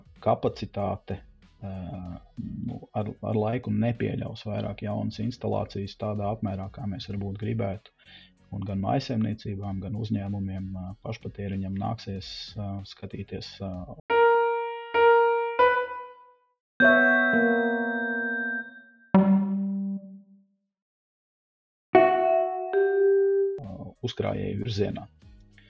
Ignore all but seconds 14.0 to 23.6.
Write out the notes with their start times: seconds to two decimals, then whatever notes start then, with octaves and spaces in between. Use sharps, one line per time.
14.10 A#4
14.94 A#4
15.59 B4
16.80 B3 C#5 E5 G6
17.33 A#3
19.14 G3
21.95 F#4 E5
22.73 G4